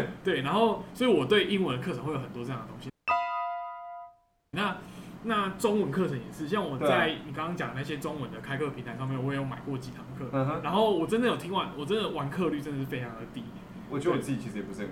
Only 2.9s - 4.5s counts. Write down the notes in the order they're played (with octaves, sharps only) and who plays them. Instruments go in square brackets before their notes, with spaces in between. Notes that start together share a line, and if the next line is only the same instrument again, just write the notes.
[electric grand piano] F5 B5 D#6 E7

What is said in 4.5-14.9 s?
那那中文课程也是，像我在你刚刚讲的那些中文的开课平台上面，我也有买过几堂课。嗯哼，然后我真的有听完，我真的完课率真的是非常的低。我觉得我自己其实也不是很。